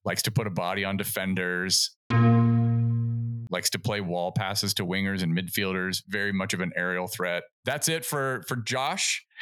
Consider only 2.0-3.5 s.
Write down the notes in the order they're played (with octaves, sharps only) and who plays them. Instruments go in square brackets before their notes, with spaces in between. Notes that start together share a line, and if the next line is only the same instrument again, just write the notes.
[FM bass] A#2